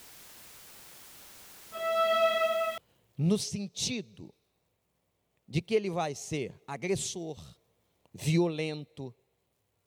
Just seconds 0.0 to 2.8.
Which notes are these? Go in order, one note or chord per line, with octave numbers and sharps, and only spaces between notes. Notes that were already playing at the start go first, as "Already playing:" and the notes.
E5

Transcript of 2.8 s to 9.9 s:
no sentido de que ele vai ser agressor, violento,